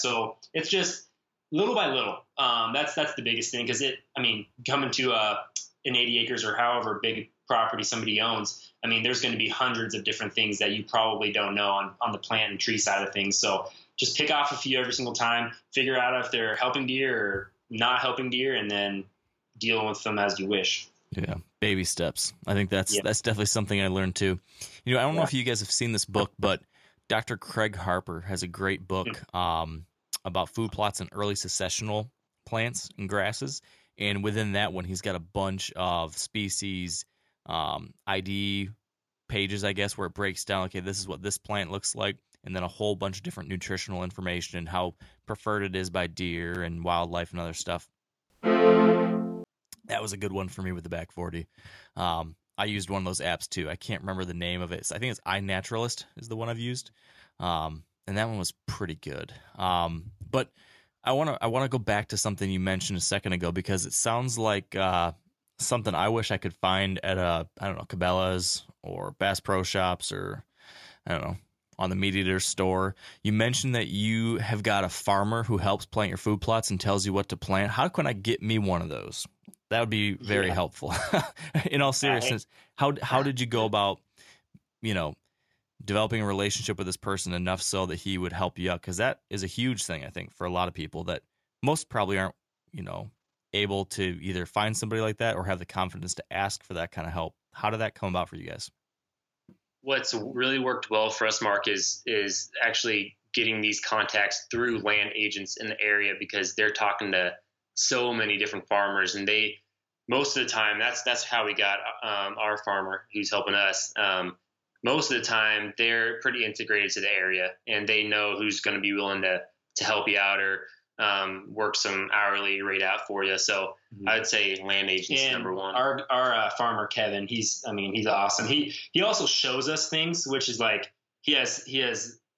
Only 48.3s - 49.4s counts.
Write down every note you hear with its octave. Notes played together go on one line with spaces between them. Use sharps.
F3 A3 C4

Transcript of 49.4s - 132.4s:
That was a good one for me with the back 40. Um, I used one of those apps too. I can't remember the name of it. I think it's iNaturalist is the one I've used. Um, and that one was pretty good. Um, but I want to I want to go back to something you mentioned a second ago because it sounds like uh, something I wish I could find at a I don't know Cabela's or Bass Pro Shops or I don't know on the MeatEater store. You mentioned that you have got a farmer who helps plant your food plots and tells you what to plant. How can I get me one of those? That would be very yeah. helpful. In all seriousness, how how did you go about, you know, developing a relationship with this person enough so that he would help you out? Because that is a huge thing, I think, for a lot of people that most probably aren't, you know, able to either find somebody like that or have the confidence to ask for that kind of help. How did that come about for you guys? What's really worked well for us, Mark, is is actually getting these contacts through land agents in the area because they're talking to so many different farmers, and they most of the time that's that's how we got um, our farmer who's helping us. Um, most of the time, they're pretty integrated to the area, and they know who's going to be willing to to help you out or um, work some hourly rate out for you. So mm-hmm. I'd say land agents number one. Our our uh, farmer Kevin, he's I mean he's awesome. He he also shows us things, which is like he has he has